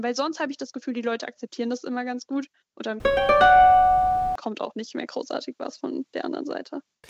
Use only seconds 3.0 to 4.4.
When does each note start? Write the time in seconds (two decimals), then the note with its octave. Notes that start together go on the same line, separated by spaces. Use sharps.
3.05 C#5
3.17 G5
3.29 D5
3.41 F#5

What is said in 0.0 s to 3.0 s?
Weil sonst habe ich das Gefühl, die Leute akzeptieren das immer ganz gut und dann